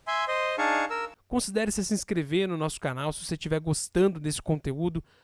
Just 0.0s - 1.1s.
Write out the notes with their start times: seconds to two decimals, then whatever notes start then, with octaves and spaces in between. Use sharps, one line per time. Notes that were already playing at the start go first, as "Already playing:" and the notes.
0.07 E5 G#5 C6
0.28 C5 D#5 C6
0.58 D4 D#4 G#4 F5 A5 C#6
0.90 A#4 E6